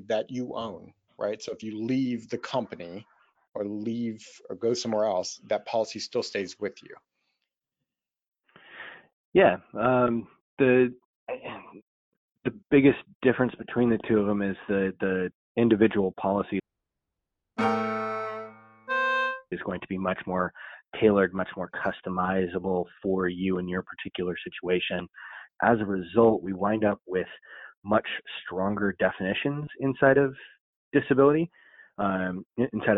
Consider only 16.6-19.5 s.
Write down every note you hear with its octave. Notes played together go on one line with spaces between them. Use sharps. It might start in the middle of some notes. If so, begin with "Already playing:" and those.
A2 A3 A#4 G5
B3 C5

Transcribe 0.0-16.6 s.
that you own, right? So if you leave the company or leave or go somewhere else, that policy still stays with you. Yeah, um, the the biggest difference between the two of them is the the individual policy